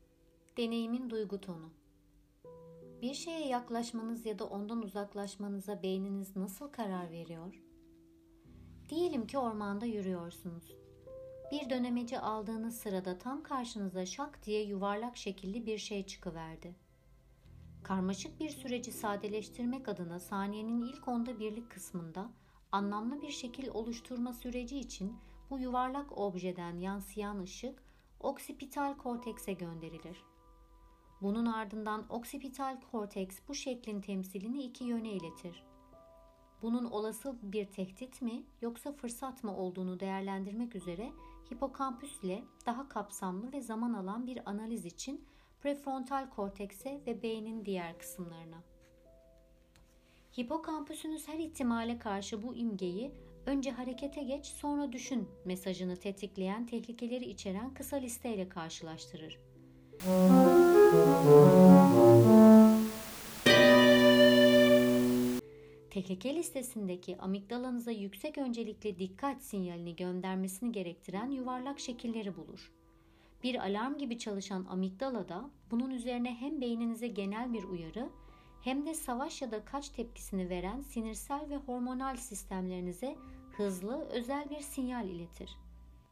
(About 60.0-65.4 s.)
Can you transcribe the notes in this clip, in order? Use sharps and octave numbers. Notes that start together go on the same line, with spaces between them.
F#3
C4
F4
G#4
E3
C#4
D3
F#3
C#4
A#2
A3
B2 D5 D#5 G5 B5